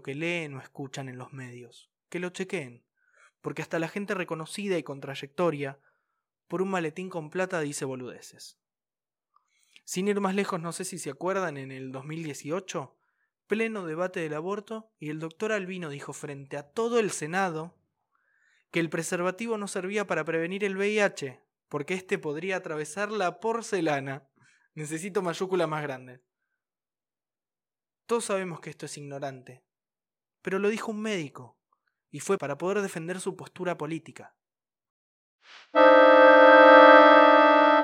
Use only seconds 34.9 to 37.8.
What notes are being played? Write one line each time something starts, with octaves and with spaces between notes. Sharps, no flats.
D4 D#4 C5 E5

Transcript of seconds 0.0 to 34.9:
que leen o escuchan en los medios, que lo chequeen, porque hasta la gente reconocida y con trayectoria, por un maletín con plata dice boludeces. Sin ir más lejos, no sé si se acuerdan, en el 2018, pleno debate del aborto, y el doctor Albino dijo frente a todo el Senado que el preservativo no servía para prevenir el VIH, porque éste podría atravesar la porcelana. Necesito mayúscula más grande. Todos sabemos que esto es ignorante, pero lo dijo un médico, y fue para poder defender su postura política.